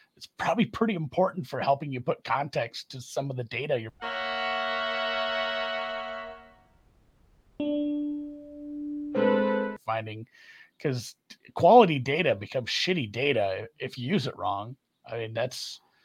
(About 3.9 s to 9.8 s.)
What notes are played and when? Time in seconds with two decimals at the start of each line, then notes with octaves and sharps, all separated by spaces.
4.02 A#3 C#5 E5 F#5
7.60 D4
9.15 G#3 C4 A4 B4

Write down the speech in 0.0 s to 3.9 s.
it's probably pretty important for helping you put context to some of the data you're